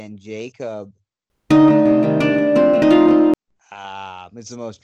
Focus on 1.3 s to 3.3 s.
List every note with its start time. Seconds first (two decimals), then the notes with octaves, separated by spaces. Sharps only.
1.50 D3 D#4 D#5
1.68 A3 D#4
1.85 C3
2.03 D#3 G3
2.20 G3 D4 D5
2.38 D4
2.55 F3 C4 C5
2.73 A3 D4
2.82 D#4 D#5
2.90 F3 F4 F5
3.08 C4 D#4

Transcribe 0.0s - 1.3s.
and Jacob.